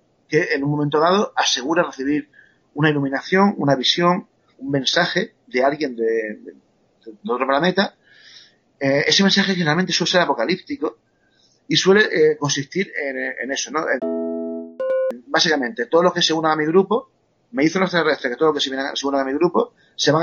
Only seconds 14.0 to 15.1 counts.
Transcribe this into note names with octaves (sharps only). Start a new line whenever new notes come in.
B3 E4 G#4 E5
C5
C5